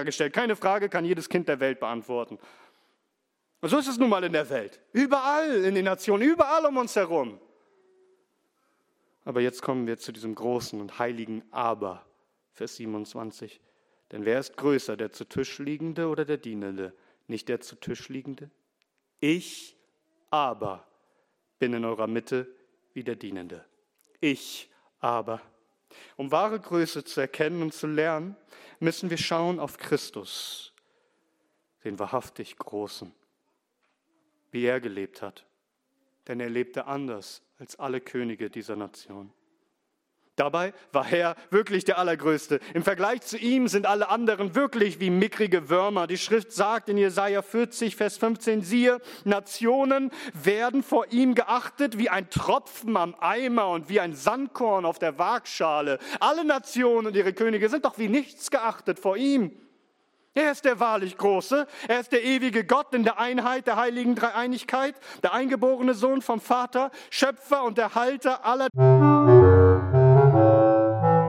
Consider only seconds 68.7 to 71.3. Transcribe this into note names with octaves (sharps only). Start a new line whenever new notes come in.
C3
D4
B2
F#2
C3
C#3
A2
E3